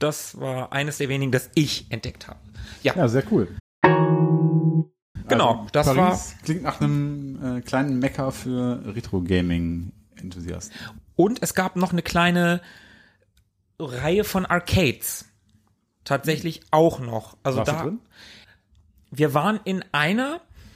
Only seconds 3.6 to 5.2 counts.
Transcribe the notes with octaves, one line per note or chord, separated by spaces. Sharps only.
D#3 E3 F#4 C#5 A#5